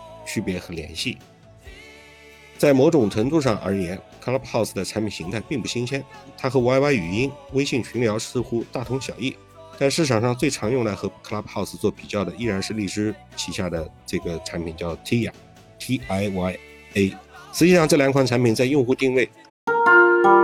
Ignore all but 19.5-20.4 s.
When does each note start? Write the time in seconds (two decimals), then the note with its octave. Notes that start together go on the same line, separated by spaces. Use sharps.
19.67 A#4
19.86 F4
20.24 G3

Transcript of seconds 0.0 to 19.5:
区别和联系，在某种程度上而言，Clubhouse 的产品形态并不新鲜，它和 YY 语音、微信群聊似乎大同小异。但市场上最常用来和 Clubhouse 做比较的，依然是荔枝旗下的这个产品，叫 Tia T I Y A。实际上，这两款产品在用户定位